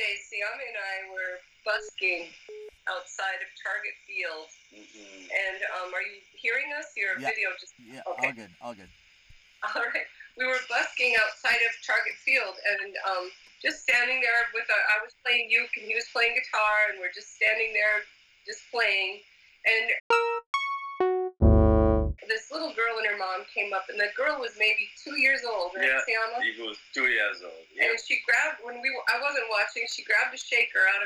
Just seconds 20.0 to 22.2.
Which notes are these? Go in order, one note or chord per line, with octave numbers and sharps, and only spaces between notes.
A#4 E6
C#6
F#4
G1 D2 A2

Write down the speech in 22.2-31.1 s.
this little girl and her mom came up and the girl was maybe two years old, right, Yeah. Siama? He was two years old. Yeah. And she grabbed when we were, I wasn't watching. She grabbed a shaker out